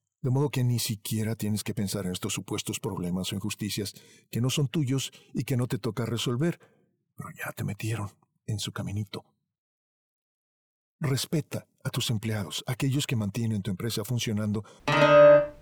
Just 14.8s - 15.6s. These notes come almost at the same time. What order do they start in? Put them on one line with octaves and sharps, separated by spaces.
D3 D#3 D#4 D4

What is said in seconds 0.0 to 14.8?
De modo que ni siquiera tienes que pensar en estos supuestos problemas o injusticias que no son tuyos y que no te toca resolver, pero ya te metieron en su caminito. Respeta a tus empleados, aquellos que mantienen tu empresa funcionando,